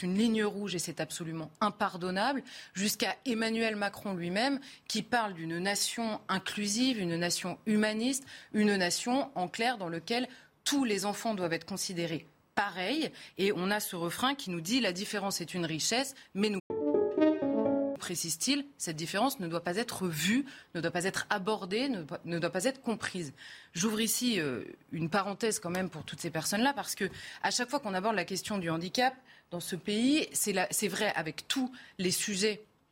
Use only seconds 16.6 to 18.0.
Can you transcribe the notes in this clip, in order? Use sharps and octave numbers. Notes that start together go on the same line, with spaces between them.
A4
D4
G#4
D#4 G4
C#4
A3
C#4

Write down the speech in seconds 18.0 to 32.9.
précise-t-il, cette différence ne doit pas être vue, ne doit pas être abordée, ne doit, pas être comprise. J'ouvre ici euh, une parenthèse quand même pour toutes ces personnes-là, parce que à chaque fois qu'on aborde la question du handicap dans ce pays, c'est vrai avec tous les sujets